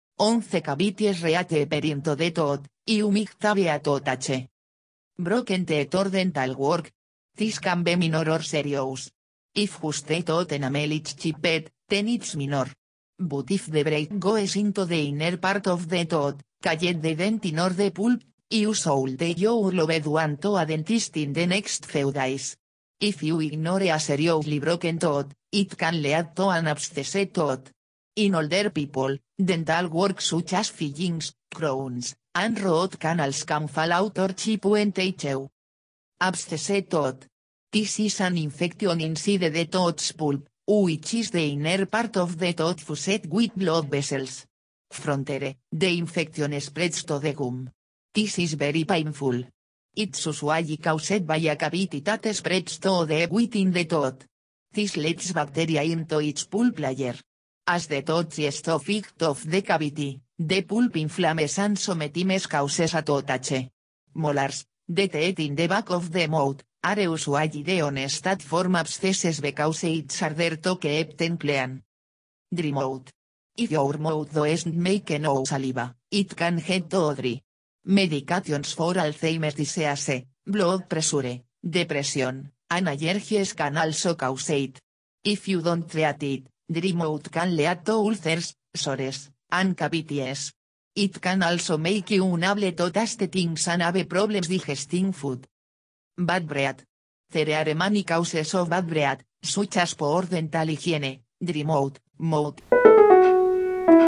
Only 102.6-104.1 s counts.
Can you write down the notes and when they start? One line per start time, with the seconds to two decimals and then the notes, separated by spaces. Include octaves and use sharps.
102.72 B4
102.85 A4
102.98 G#4
103.10 F#4
103.88 E4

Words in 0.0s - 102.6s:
Once cavities reate per into the tooth, you might have a tooth Broken teeth or dental work. This can be minor or serious. If just the tooth enamel is chipped, then it's minor. But if the break goes into the inner part of the tooth, called the dentin or the pulp, you the your loved one to a dentist in the next few days. If you ignore a seriously broken tooth, it can lead to an abscessed tooth. In older people, dental work such as fillings, crowns, and root canals can fall out or chip when chew. Abscessed tooth. This is an infection inside the tooth's pulp, which is the inner part of the tooth fused with blood vessels. Frontere, the infection spreads to the gum. This is very painful. It's usually caused by a cavity that spreads to the within the tooth. This lets bacteria into its pulp layer. As the tooth is stuffed of the cavity, the pulp inflames and sometimes causes a tooth Molars, the teeth in the back of the mouth, are usually the honest that form abscesses because it's harder to keep them clean. Dry mouth. If your mouth doesn't make no saliva, it can get dry. Medications for Alzheimer's disease, blood pressure, depression, and allergies can also cause it. If you don't treat it, dry mouth can lead to ulcers, sores, and cavities. It can also make you unable to taste things and have problems digesting food. Bad breath. There are many causes of bad breath, such as poor dental hygiene, dry mouth, mouth